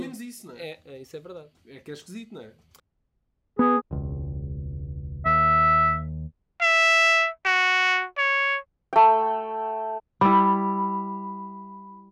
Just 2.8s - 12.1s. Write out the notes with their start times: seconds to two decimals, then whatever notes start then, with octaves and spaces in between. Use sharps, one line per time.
3.59 B3 G#4
3.91 E1 C#2
5.25 D#2 E5
6.62 E5
7.45 F#4
8.18 C#5
8.93 A3 G5
10.21 G3 E4 B5